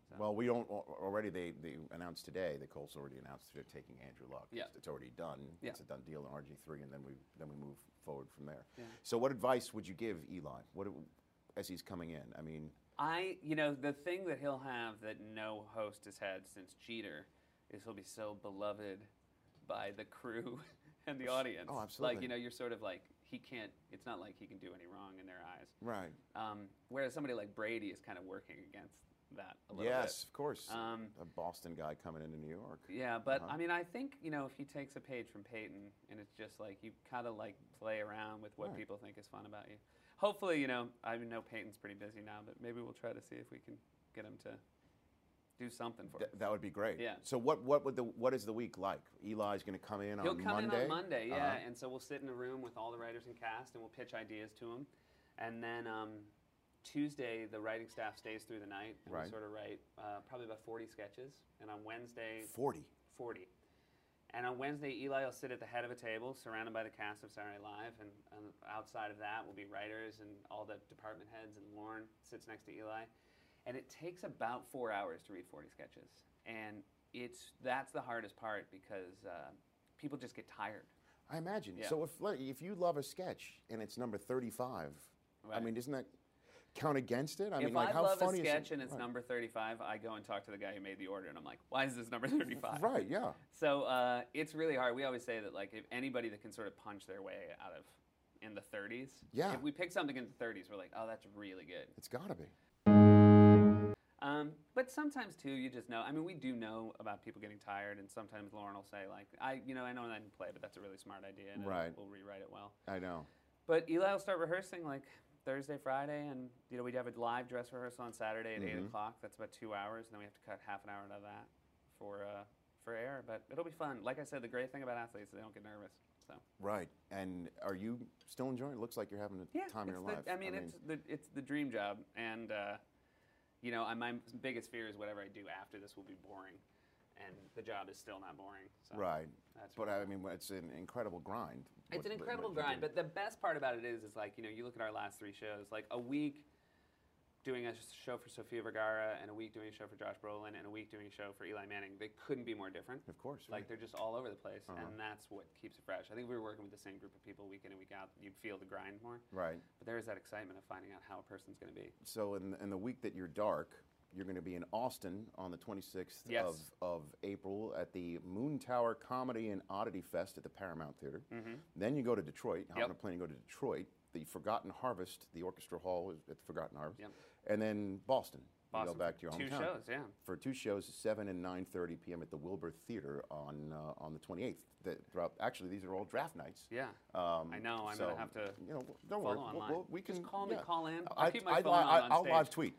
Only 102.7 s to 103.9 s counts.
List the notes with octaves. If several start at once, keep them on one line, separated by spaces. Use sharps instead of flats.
G#2 G#3